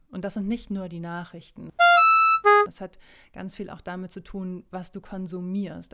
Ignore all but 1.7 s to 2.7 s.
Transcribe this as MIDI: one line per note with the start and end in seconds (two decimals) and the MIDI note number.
1.80 1.96 77
1.97 2.35 88
2.45 2.61 68